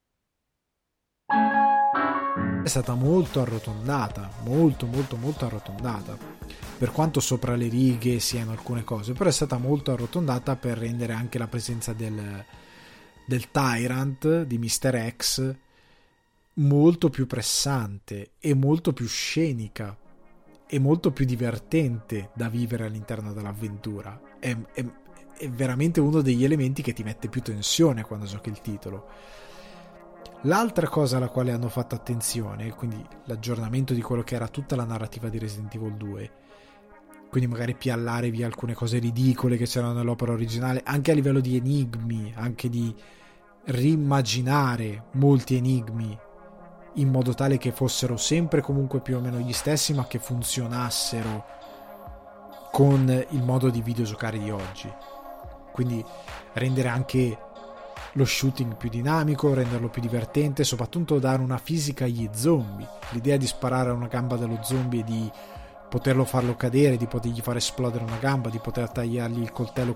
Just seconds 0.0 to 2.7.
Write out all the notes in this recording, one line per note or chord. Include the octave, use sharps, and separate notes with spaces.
A3 C#4 C#5 G#5
C#5 G#5
C#4 D4 E4 F#4 G4 C5
C#5
F#2 A2 C#3